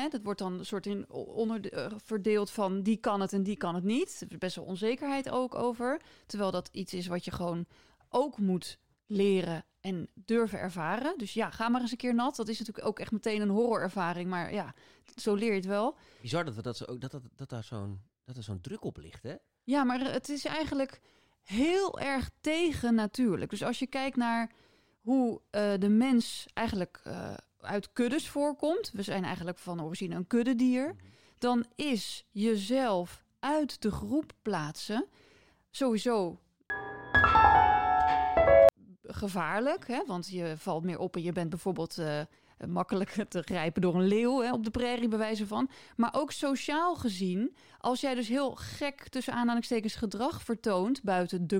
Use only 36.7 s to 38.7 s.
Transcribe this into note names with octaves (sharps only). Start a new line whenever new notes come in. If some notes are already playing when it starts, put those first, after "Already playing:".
Already playing: G#6
G#6
E6
A5
G#5
F#5
E5
C#5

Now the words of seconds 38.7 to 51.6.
gevaarlijk, hè? want je valt meer op en je bent bijvoorbeeld eh, makkelijk te grijpen door een leeuw hè, op de prairie bij wijze van. Maar ook sociaal gezien, als jij dus heel gek tussen aanhalingstekens gedrag vertoont buiten de